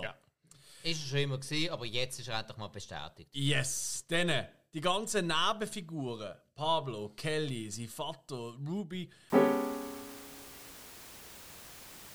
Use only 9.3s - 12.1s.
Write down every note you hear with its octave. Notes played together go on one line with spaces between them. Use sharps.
G#3 B3 C#4 G4 A4 C#5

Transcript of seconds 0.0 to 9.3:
Ja. Ist er schon immer gesehen, aber jetzt ist er endlich mal bestätigt. Yes, dann die ganzen Nebenfiguren, Pablo, Kelly, sein Vater, Ruby,